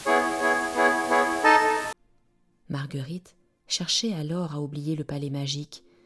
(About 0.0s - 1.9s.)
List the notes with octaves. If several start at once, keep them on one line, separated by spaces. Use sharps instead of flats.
B3 E4 G#4 C#5
B3 E4 G#4 C#5
B3 E4 G#4 C#5
B3 E4 G#4 C#5
D#4 A4 D#5 A5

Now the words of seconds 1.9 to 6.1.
Marguerite cherchait alors à oublier le palais magique,